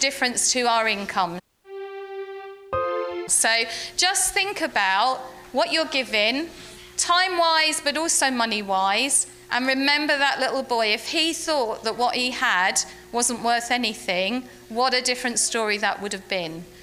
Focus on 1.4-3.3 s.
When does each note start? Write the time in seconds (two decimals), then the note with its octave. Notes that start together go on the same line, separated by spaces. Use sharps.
1.63 G4
2.73 F4 A4 C5 C6 D#6